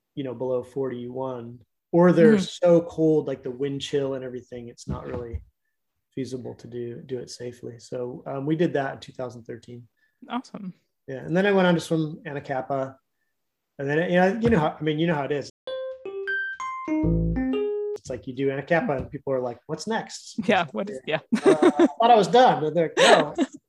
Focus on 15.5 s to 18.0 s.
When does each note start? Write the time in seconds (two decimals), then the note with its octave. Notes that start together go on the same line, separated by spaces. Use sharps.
15.67 C5
16.05 G4
16.27 G6
16.60 C6
16.88 D#4
17.03 A1
17.36 C4
17.53 G#4